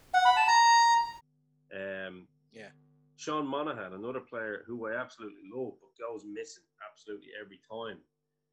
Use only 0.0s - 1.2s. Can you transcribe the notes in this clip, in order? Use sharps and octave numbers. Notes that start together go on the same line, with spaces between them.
F#5
B5
A5
A#5